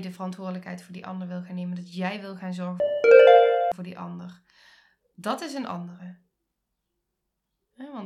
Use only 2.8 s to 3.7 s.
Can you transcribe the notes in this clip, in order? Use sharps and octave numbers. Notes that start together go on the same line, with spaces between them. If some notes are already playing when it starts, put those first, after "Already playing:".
Already playing: D5
A#4
C5
D5
F5